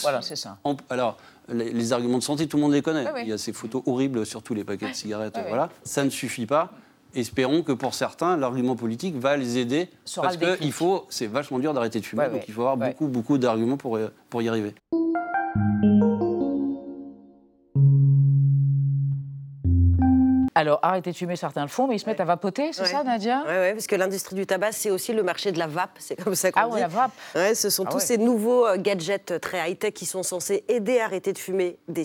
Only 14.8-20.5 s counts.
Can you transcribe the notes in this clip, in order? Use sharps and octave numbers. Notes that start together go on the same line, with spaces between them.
E4
F5
G5
G#2
G#3
A#4
F4
C#4
C#3
F2
C4 G5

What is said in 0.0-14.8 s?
Voilà, c'est ça. Alors, les, les arguments de santé, tout le monde les connaît. Ouais. Il y a ces photos horribles sur tous les paquets de cigarettes. Ouais. voilà. Ça ne suffit pas. Espérons que pour certains, l'argument politique va les aider. Sera parce le déclic. qu'il faut, c'est vachement dur d'arrêter de fumer, Ouais, donc ouais. il faut avoir Ouais. beaucoup, beaucoup d'arguments pour, y- pour y arriver.